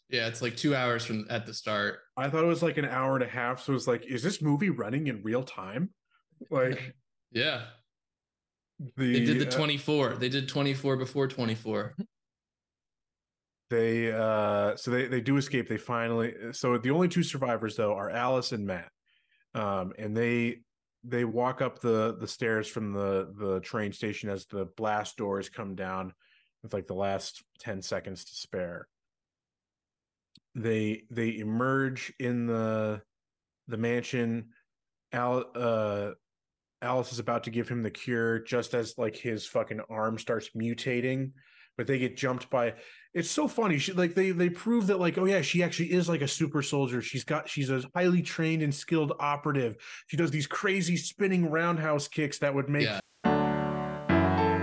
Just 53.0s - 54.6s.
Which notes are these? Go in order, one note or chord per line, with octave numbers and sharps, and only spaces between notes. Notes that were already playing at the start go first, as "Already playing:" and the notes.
D2 D3 F#3 D4
F#2 E3 E4
F#4
A4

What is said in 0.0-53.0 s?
Yeah, it's like two hours from at the start. I thought it was like an hour and a half. So it was like, is this movie running in real time? Like Yeah, the they did the uh, 24. They did 24 before 24. they uh so they they do escape. They finally so the only two survivors though are Alice and Matt. Um and they they walk up the the stairs from the the train station as the blast doors come down with like the last 10 seconds to spare. They they emerge in the the mansion. Al uh Alice is about to give him the cure just as like his fucking arm starts mutating, but they get jumped by it's so funny. She like they they prove that like, oh yeah, she actually is like a super soldier. She's got she's a highly trained and skilled operative. She does these crazy spinning roundhouse kicks that would make Yes.